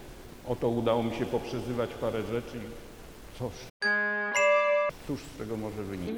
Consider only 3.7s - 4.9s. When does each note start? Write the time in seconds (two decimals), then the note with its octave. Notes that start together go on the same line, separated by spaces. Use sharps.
3.82 G#3 G#6
4.35 D5 B5 C7 E7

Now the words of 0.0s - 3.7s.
Oto udało mi się poprzezywać parę rzeczy i cóż,